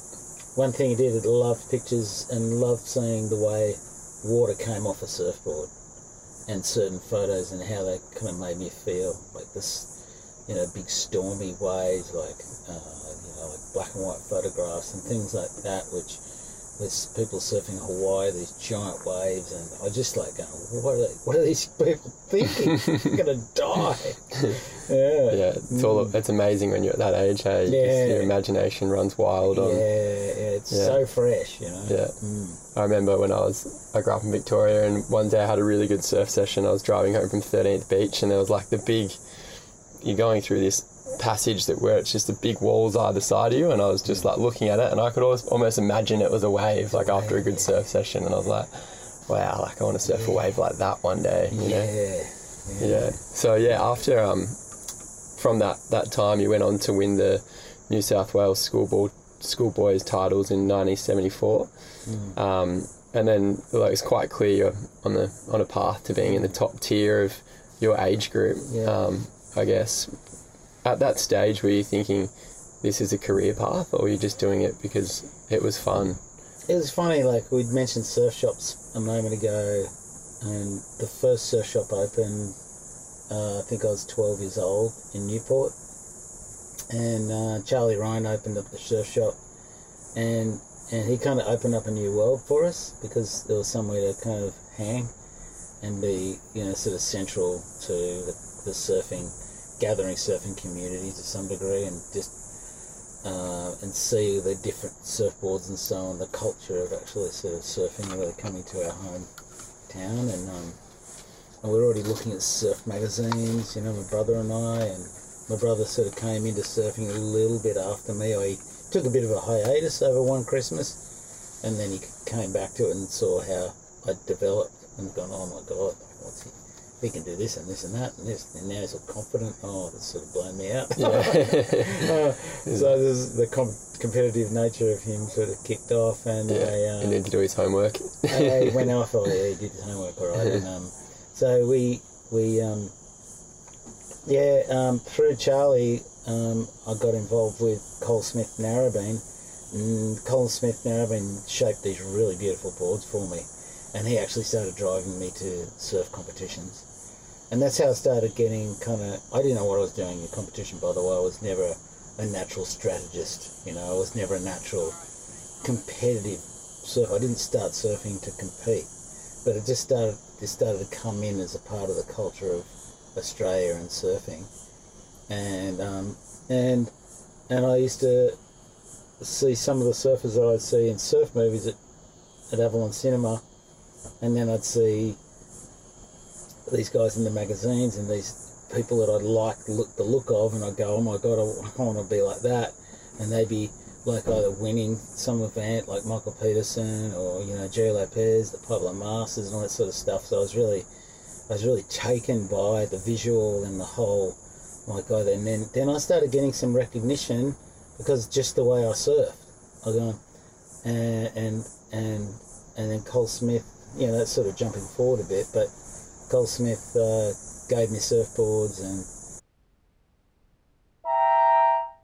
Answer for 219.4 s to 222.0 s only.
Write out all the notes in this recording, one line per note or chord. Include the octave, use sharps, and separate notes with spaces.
E5 G5 A#5